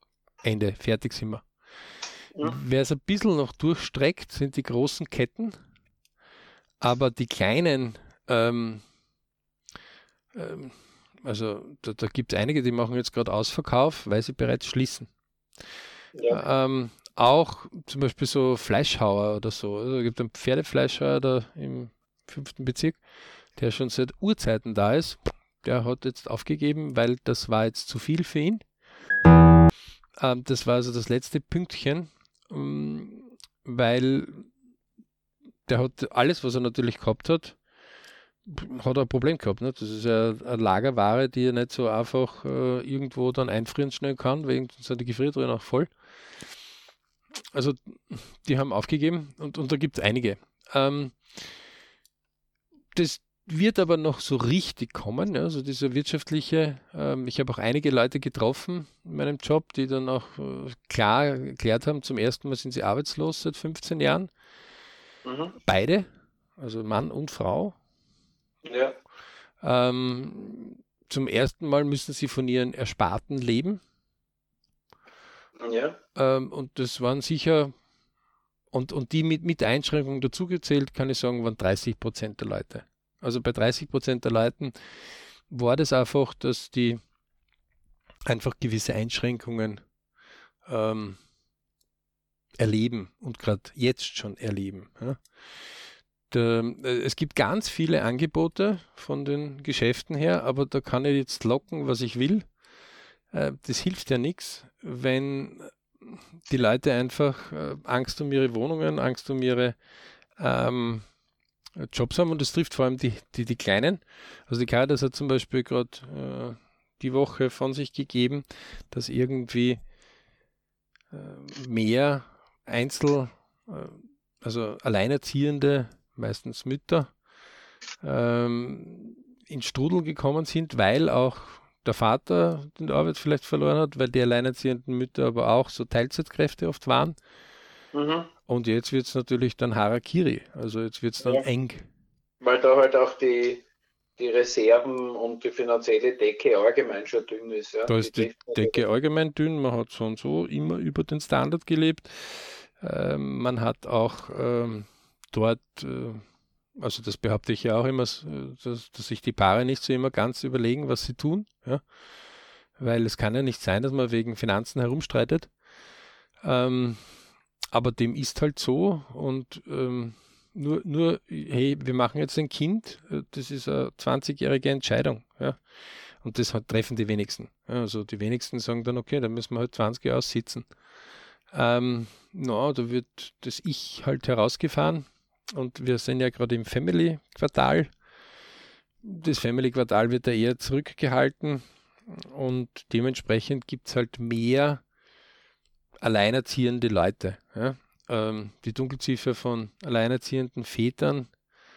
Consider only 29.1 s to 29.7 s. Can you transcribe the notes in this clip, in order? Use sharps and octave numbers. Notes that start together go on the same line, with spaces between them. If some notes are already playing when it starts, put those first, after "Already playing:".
Already playing: G#6
E2